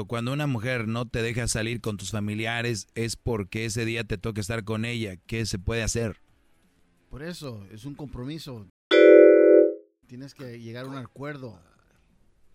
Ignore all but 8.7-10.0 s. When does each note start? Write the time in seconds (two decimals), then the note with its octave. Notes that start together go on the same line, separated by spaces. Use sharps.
8.91 E4 F#4 G#4 B4 C5 D5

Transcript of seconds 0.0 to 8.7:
Cuando una mujer no te deja salir con tus familiares es porque ese día te toca estar con ella. ¿Qué se puede hacer? Por eso, es un compromiso.